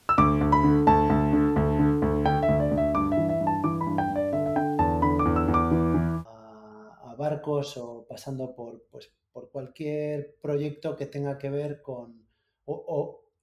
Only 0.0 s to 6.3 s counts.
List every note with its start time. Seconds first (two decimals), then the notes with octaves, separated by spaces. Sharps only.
0.09 E6
0.18 D2 D6
0.41 D2
0.52 B5
0.64 D3
0.87 D2 A5
1.10 D2
1.33 D3
1.56 D2
1.79 D3
2.02 D2
2.26 D3 G5
2.43 E5
2.48 D2
2.60 D5
2.71 D2
2.77 E5
2.94 G2 D6
3.12 E5
3.17 E3
3.29 E5
3.41 G2
3.47 A5
3.64 E3 D6
3.81 B5
3.87 G2
3.98 G5
4.10 G2
4.16 D5
4.33 D3 E5
4.46 E5
4.56 D3 G5
4.79 E2 A5
5.02 D3 B5
5.19 D6
5.25 E2
5.36 E6
5.48 E2
5.54 D6
5.71 E3
5.94 E3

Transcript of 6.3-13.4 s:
barcos o pasando por, pues, por cualquier proyecto que tenga que ver con, o,